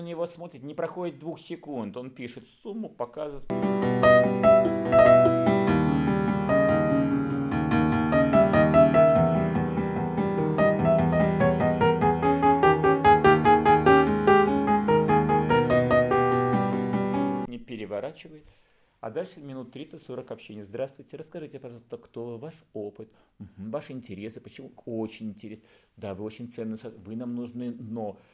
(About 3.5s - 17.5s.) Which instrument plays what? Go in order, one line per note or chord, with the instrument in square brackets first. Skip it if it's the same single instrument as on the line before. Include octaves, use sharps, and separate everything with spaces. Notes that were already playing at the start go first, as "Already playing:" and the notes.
Already playing: [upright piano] B2 G3 E4
G3
B2
[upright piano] B2 [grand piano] D#5
[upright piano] G3
[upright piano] G3 [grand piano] E5
[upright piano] E4
B2
[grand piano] E5
D#5
[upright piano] B2 [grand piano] E5
[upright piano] E4
G3
D#2
C#3
G3
G3
[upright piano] C#3 [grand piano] D#5
[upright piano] D#2
C#3
C#3
C#3
D#2
D#2
D#2
[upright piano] C#3 [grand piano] D#5
[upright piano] G3 [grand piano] E5
[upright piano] D#2 [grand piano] D#5
[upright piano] C#3 [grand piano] E5
[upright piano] D#3 [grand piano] E5
[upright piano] E2
G3
E2
G3
E2
G3
D#3
[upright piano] G3 [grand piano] D#5
[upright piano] E2
[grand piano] E5
[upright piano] E2
[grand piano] D#5
[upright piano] G3
[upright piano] E2 [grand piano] C#5
[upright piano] E2 [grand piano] D#5
[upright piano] E2 [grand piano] A#4
[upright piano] E2 [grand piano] G#4
[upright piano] C#4 [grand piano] G#4
[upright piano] C#4 [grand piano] G#4
[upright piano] D#3 [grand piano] G4
[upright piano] C#4 [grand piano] G4
[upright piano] D#2 [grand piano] G#4
[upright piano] D#2 [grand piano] G4
[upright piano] D#2 [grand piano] G#4
[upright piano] D#2 [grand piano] G#4
[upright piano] C#4 [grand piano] G4
[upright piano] G#3
[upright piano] G#3 [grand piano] G4
[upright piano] C#4
[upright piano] G#3 [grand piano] G#4
[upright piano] D#3 [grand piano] A#4
[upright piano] D#2 [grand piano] G#4
[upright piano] D#3 [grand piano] G#4
[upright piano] B2 [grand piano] A#4
[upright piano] B2 [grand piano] D#5
[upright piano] B2 [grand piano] D#5
[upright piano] B2 [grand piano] G4
[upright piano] B2
G3
B2
G3
C#4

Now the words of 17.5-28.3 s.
мне, переворачивает– а дальше минут 30-40 общения. Здравствуйте, расскажите, пожалуйста, кто ваш опыт, ваши интересы, почему очень интересно. Да, вы очень ценны, вы нам нужны, но